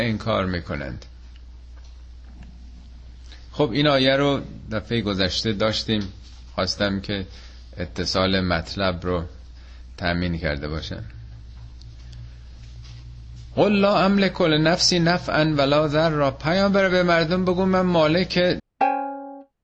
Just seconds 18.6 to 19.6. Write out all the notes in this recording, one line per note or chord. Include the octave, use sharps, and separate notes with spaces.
C#4 C5 G5 G#5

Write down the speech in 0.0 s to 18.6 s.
این کار می‌کنند. خب این آیه رو دفعه گذشته داشتیم. خواستم که اتصال مطلب رو تأمین کرده باشن قل لا املک نفسی نفعا ولا ضرا پیامبر به مردم بگو من مالک